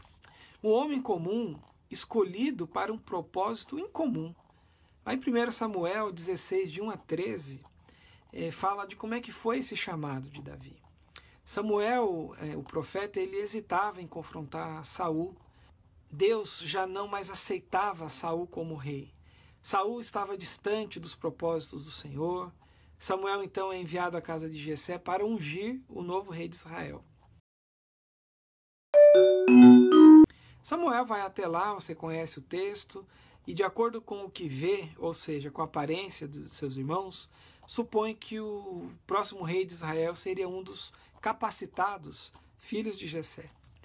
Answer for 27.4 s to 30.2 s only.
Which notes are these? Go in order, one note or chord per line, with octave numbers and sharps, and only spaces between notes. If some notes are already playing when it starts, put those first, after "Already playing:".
D5
F#4
B3
F#4
D#4